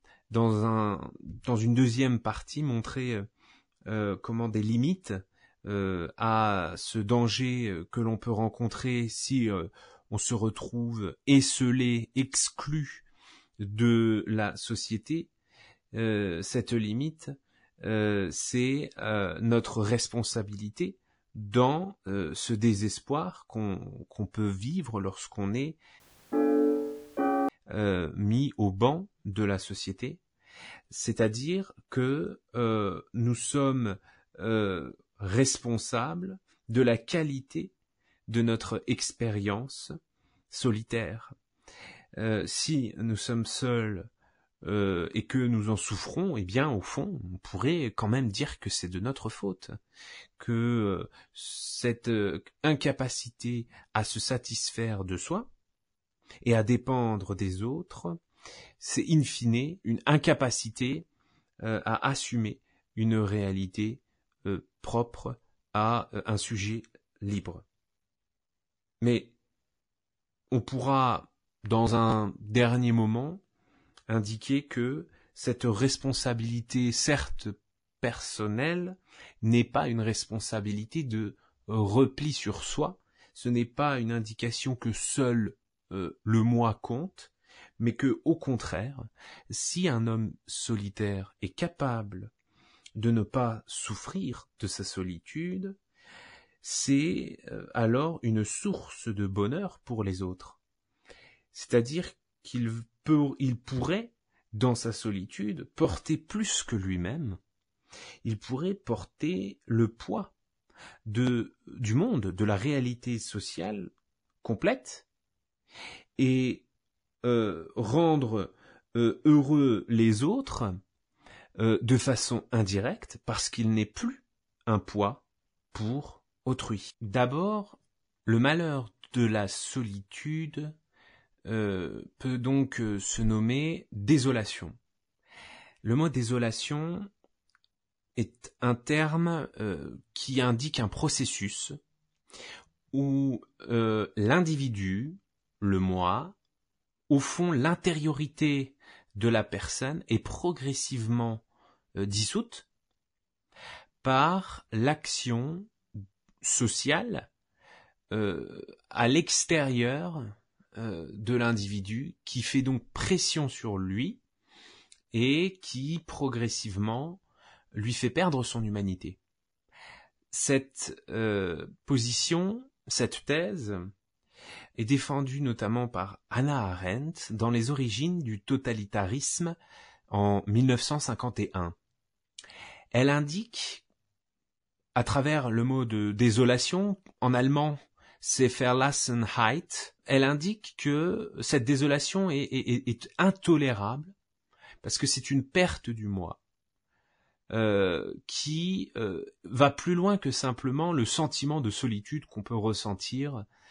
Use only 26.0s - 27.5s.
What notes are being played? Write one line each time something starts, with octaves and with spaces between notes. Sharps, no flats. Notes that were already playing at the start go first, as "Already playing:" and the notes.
B3 D4 F4 A4 C#5
C#4 F4 G#4 C#5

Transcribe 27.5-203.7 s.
mis au banc de la société, c'est-à-dire que nous sommes responsables de la qualité de notre expérience solitaire. Euh, si nous sommes seuls euh, et que nous en souffrons, eh bien, au fond, on pourrait quand même dire que c'est de notre faute, que euh, cette incapacité à se satisfaire de soi et à dépendre des autres, c'est in fine une incapacité à assumer une réalité propre à euh, un sujet libre. Mais on pourra, dans un dernier moment, indiquer que cette responsabilité, certes personnelle, n'est pas une responsabilité de repli sur soi, ce n'est pas une indication que seul euh, le moi compte, mais que, au contraire, si un homme solitaire est capable de ne pas souffrir de sa solitude, c'est euh, alors une source de bonheur pour les autres. C'est-à-dire qu'il il pourrait, dans sa solitude, porter plus que lui-même. Il pourrait porter le poids de, du monde, de la réalité sociale complète, et euh, rendre euh, heureux les autres euh, de façon indirecte parce qu'il n'est plus un poids pour autrui. D'abord, le malheur de la solitude peut donc se nommer désolation. Le mot désolation est un terme qui indique un processus où l'individu, le moi, au fond l'intériorité de la personne est progressivement euh, dissoute par l'action sociale euh, à l'extérieur euh, de l'individu qui fait donc pression sur lui et qui progressivement lui fait perdre son humanité. Cette position, cette thèse, est défendue notamment par Hannah Arendt dans les origines du totalitarisme en 1951 elle indique, à travers le mot de désolation, en allemand c'est Verlassenheit, elle indique que cette désolation est, intolérable parce que c'est une perte du moi. Euh, qui euh, va plus loin que simplement le sentiment de solitude qu'on peut ressentir